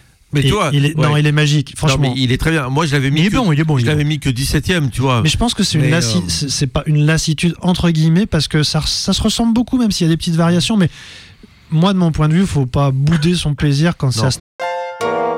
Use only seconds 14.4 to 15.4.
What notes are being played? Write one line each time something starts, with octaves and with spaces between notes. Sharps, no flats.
C5 F5 A5
E2 A#3 A#4 F5 C#6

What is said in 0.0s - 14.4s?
Mais Et toi, il est, non, il est magique, Non, franchement. mais il est très bien. Moi, je l'avais mis. Il est que- bon, il est bon. Je l'avais bon. mis que 17ème, tu vois. Mais je pense que c'est une, lassi- euh, c'est pas une lassitude entre guillemets parce que ça, ça se ressemble beaucoup, même s'il y a des petites variations. Mais moi, de mon point de vue, faut pas bouder son plaisir quand c'est à ce